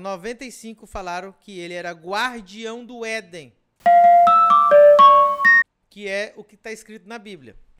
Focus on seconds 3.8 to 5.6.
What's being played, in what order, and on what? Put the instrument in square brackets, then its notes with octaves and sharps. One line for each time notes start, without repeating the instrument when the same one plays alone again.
[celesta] F5
F5
E6
D6
D5
C#6
A#6